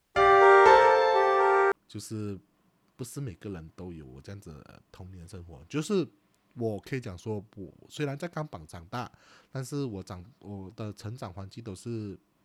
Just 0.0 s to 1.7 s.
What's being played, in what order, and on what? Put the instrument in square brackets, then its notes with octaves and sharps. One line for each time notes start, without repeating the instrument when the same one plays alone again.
[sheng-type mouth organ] G4 [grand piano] D5 F5
[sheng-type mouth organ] A#4
[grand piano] A4 C5 [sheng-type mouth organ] A5
[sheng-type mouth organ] A5
G4
A#4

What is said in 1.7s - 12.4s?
就是不是每个人都有我这样子童年生活，就是我可以讲说，我虽然在钢板长大，但是我长我的成长环境都是